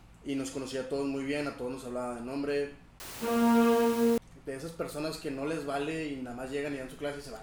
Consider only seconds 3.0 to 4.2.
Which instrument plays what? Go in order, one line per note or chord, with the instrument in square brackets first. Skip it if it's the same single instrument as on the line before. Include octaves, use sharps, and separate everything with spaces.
[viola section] A#3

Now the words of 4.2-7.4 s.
de esas personas que no les vale y nada más llegan y dan su clase y se van.